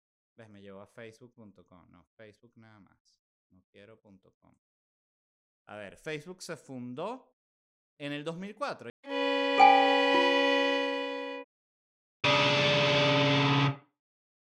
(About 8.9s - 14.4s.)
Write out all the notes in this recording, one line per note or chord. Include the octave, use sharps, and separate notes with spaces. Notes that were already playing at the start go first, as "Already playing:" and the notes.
C#4 B4
A4 G5 G#5
F4
C#3 D4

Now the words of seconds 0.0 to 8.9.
¿Ves? Me llevó a facebook.com. No, Facebook nada más. No quiero.com. A ver, Facebook se fundó en el 2004.